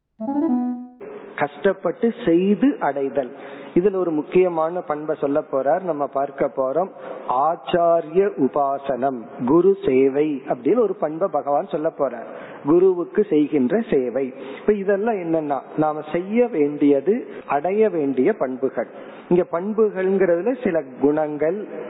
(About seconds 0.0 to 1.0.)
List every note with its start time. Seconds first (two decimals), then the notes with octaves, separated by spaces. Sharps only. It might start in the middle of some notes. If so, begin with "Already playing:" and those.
0.20 A3
0.27 C#4
0.34 D4
0.41 E4
0.49 B3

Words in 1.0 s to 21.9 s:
கஷ்டப்பட்டு செய்து அடைதல். இதுல ஒரு முக்கியமான பண்பை சொல்ல போறார். நம்ம பார்க்க போறோம். ஆச்சாரிய உபாசனம் குரு சேவை அப்படின்னு ஒரு பண்பை பகவான் சொல்ல போறார். குருவுக்கு செய்கின்ற சேவை. இப்ப இதெல்லாம் என்னன்னா நாம செய்ய வேண்டியது அடைய வேண்டிய பண்புகள். இங்க பண்புகள்ங்கிறதுல சில குணங்கள்